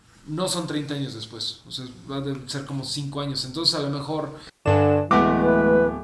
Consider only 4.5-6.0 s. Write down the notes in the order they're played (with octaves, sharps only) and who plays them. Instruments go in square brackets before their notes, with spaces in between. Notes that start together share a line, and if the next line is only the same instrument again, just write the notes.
[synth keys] G2 E7 [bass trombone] D3 [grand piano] D4 G#5
[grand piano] D1 B3 D6 [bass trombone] E3 [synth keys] G#3 A3
[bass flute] B4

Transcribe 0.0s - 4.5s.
no son 30 años después. O sea, va a ser como 5 años. Entonces a lo mejor